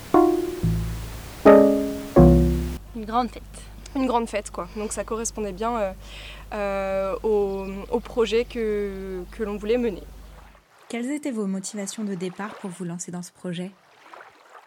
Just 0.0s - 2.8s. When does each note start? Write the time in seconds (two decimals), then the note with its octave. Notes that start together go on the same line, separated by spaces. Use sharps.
0.14 D#4 F4 F#4
0.63 A1
1.45 G#3 C#4 G#4 A4 D5 D#5
2.16 C2 E3 B3 F4 C#5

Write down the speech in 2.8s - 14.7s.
Une grande fête une grande fête quoi. Donc ça correspondait bien euh, euh, au, projet que, l'on voulait mener. Quelles étaient vos motivations de départ pour vous lancer dans ce projet?